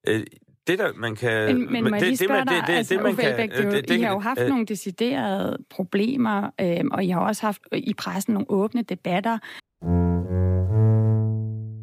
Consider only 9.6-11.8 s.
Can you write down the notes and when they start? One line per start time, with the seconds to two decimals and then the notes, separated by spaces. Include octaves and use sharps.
9.84 F2
10.27 F#2
10.71 A2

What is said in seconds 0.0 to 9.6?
Øh, det der, man kan... Men, men må jeg lige spørge dig, det, det, altså, det, man kan, det, det, det, I har jo haft øh, nogle deciderede problemer, øh, og I har også haft i pressen nogle åbne debatter